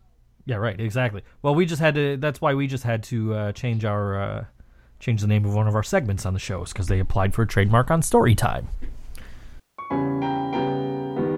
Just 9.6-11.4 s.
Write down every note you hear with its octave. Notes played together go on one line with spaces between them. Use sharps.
C#6
E2 C#3 G3 C#4 G#5 B5
G5 A#5
C#3 G3 B3 G5 A#5
D#3 G3 B3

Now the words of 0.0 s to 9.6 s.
yeah, right, exactly. Well, we just had to. That's why we just had to uh, change our uh, change the name of one of our segments on the shows because they applied for a trademark on Storytime.